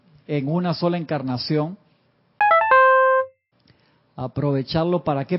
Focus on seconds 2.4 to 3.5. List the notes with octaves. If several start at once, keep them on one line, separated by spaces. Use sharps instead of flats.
G#5
E5
A5
C5